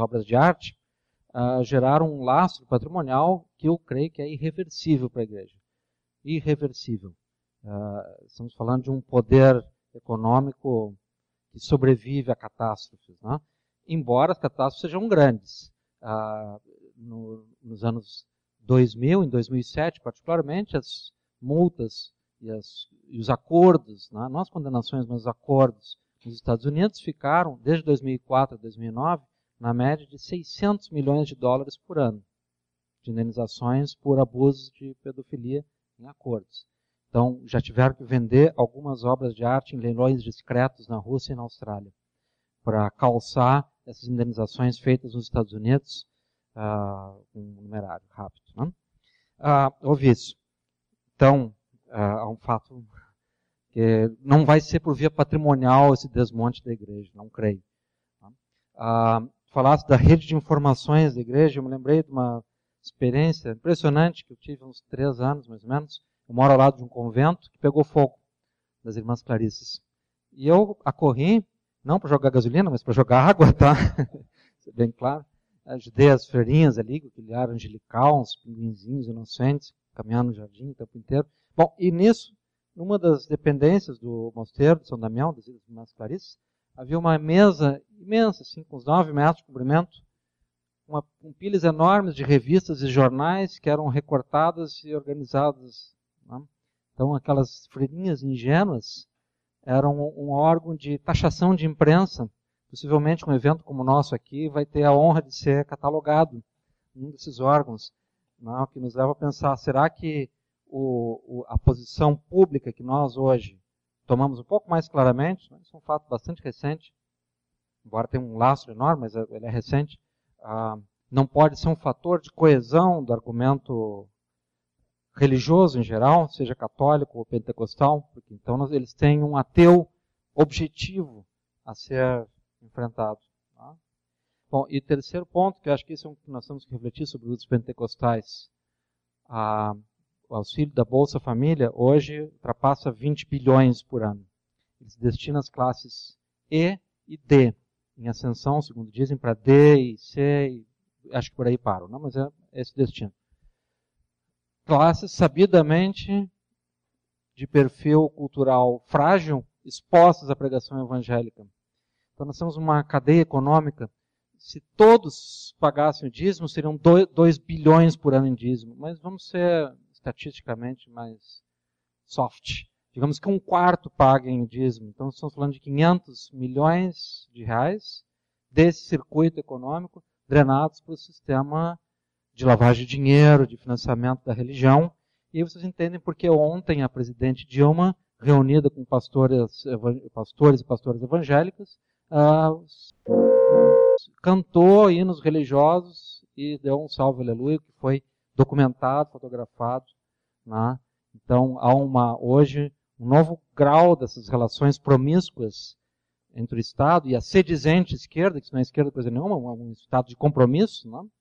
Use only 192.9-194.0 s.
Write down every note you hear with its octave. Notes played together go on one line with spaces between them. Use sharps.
A2 F#3 A#3 C#4 A#4 C5
D3 F#3 A#3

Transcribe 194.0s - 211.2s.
cantou hinos religiosos e deu um salve aleluia, que foi documentado, fotografado. Né? Então há uma, hoje um novo grau dessas relações promíscuas entre o Estado e a sedizente esquerda, que isso não é esquerda coisa nenhuma, um Estado de compromisso, né?